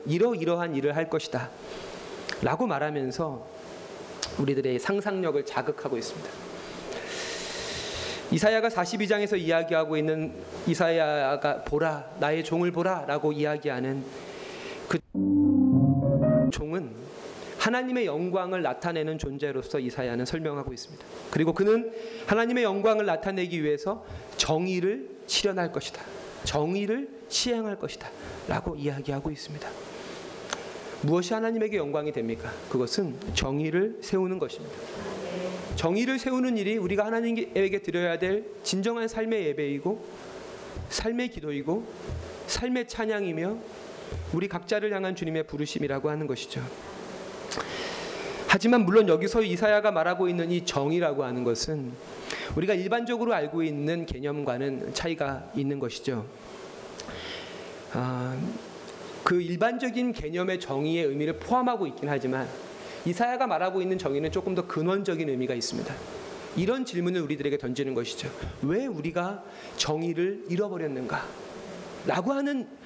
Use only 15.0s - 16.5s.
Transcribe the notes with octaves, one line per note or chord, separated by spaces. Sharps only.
G2
C4
C#3
D#2 C#5
D#5
C4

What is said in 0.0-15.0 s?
이러이러한 일을 할 것이다. 라고 말하면서 우리들의 상상력을 자극하고 있습니다. 이사야가 42장에서 이야기하고 있는 이사야가 보라 나의 종을 보라라고 이야기하는 그